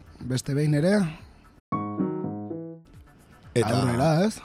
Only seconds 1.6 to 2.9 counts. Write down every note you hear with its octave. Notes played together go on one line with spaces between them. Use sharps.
G#2 C#6
D#3 F#3
G#2
E3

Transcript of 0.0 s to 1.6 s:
beste behin ere,